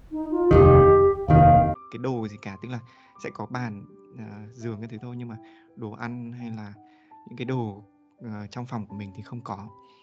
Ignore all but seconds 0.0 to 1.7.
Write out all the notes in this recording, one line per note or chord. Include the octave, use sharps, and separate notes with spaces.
D#4
F4
F1 D#2 D#3 G4
F1 D#2 D#3 F5